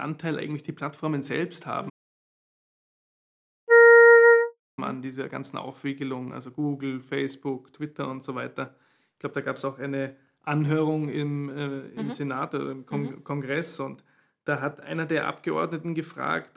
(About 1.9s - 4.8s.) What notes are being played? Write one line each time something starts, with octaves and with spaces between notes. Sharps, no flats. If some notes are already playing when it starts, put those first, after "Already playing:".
A#4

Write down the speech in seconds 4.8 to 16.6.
mhm. an dieser ganzen Aufwiegelung, also Google, Facebook, Twitter und so weiter. Ich glaube, da gab es auch eine Anhörung im, äh, im mhm. Senat oder im Kon mhm. Kongress und da hat einer der Abgeordneten gefragt